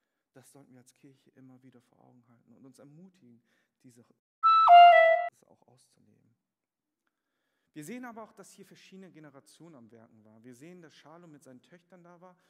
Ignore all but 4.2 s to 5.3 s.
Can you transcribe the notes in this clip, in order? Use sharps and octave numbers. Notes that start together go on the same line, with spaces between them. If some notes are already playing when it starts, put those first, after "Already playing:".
E6
F5
E5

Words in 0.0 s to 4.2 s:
Das sollten wir als Kirche immer wieder vor Augen halten und uns ermutigen, dieses